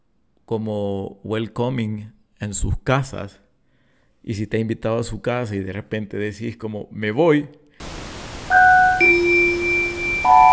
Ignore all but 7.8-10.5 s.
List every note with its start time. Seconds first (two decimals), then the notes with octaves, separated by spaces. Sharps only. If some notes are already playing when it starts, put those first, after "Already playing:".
8.50 F#5 F#6 G6
9.01 F4 D7
10.25 F#5 A5 B5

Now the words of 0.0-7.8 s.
como welcoming en sus casas. Y si te ha invitado a su casa y de repente decís como, me voy,